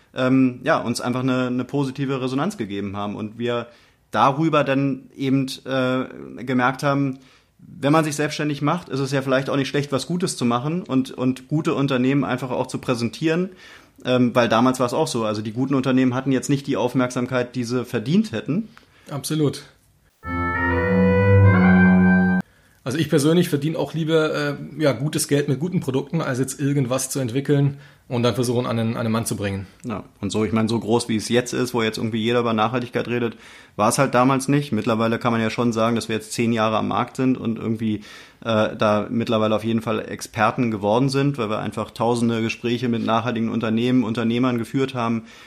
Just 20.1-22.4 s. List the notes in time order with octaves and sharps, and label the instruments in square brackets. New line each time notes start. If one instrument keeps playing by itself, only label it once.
[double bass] F2 [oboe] A4
[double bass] F2 [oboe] A#4
[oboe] B4
[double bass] F#2
G2
[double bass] F#2 [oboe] C5
[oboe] F#5
G5
G5
G5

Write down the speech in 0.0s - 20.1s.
ähm, ja, uns einfach eine, eine positive Resonanz gegeben haben und wir darüber dann eben äh, gemerkt haben, wenn man sich selbstständig macht, ist es ja vielleicht auch nicht schlecht, was Gutes zu machen und, und gute Unternehmen einfach auch zu präsentieren, ähm, weil damals war es auch so. Also die guten Unternehmen hatten jetzt nicht die Aufmerksamkeit, die sie verdient hätten. Absolut.